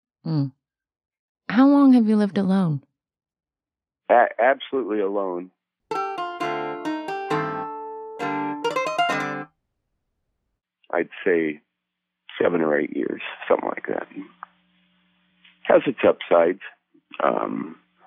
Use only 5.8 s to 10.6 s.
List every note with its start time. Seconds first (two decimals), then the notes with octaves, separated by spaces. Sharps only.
5.91 A4
5.95 G4
6.18 F4
6.40 D3 A3 C4 F4
6.85 D#4
7.08 G4
7.30 G2 D#3 A3 C4 A4
8.19 D3 G3 A#3 D4
8.64 A#4
8.70 D5
8.76 C5
8.86 D#5
8.98 F5
9.09 D3 G3 C4 D#5
9.20 D5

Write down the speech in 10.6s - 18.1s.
I'd say seven or eight years, something like that. Has its upsides. Um,